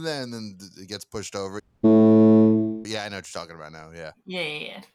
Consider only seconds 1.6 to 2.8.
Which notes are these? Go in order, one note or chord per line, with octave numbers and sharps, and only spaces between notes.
A2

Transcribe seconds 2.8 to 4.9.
Yeah, I know what you're talking about now. Yeah. Yeah, yeah, yeah.